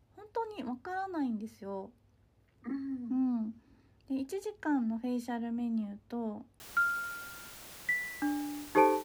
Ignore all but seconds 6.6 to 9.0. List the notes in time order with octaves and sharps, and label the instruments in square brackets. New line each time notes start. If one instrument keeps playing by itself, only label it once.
[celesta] F6
B6
D4
D#4 G4 A4 C5 A5 D7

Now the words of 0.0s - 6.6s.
本当にわからないんですよ。ううんん、で1時間のフェイシャルメニューと